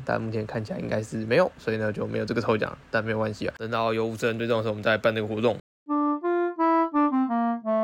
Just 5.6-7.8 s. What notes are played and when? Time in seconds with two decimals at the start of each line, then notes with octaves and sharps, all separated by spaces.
5.89 D4
6.24 F4
6.59 E4
6.94 D4
7.12 C4
7.29 A#3
7.64 A3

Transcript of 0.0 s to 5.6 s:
但目前看起来应该是没有，所以呢就没有这个抽奖。但没有关系啊，等到有五十人追踪的时候，我们再办这个活动。